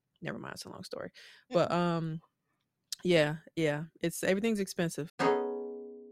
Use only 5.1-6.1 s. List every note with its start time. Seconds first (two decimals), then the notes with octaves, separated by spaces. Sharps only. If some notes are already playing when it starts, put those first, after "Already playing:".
5.19 B3 C#4 D#4 G#4 A4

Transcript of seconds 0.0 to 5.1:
Never mind, it's a long story. But um, yeah, yeah, it's everything's expensive.